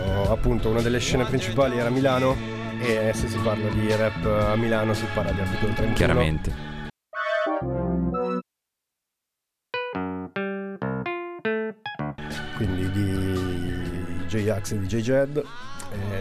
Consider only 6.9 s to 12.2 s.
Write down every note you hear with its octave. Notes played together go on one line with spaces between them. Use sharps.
D#5 E5 C#6 F#6 G6 A6
D#4 G4 C#5 D5 F5 G5
C2 C3 F3
F#3 B3 E6
B4
F#2
G3
C2
F4
A3
G#5
D2